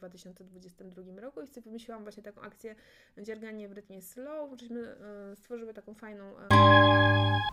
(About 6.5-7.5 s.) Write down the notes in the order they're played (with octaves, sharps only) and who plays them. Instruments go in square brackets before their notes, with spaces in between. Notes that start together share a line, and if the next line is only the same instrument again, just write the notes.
[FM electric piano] G#2 [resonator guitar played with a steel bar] G3 D4 [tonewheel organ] G#5 G#6 [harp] C6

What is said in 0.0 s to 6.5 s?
2022 roku i sobie wymyśliłam właśnie taką akcję dzierganie w rytmie slow. Żeśmy e, stworzyły taką fajną